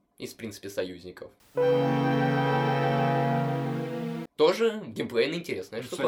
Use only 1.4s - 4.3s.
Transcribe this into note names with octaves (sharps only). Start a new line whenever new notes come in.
C#3 E3 A#3 A4 B4 G5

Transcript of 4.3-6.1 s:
Тоже геймплейно интересная Ну, штука.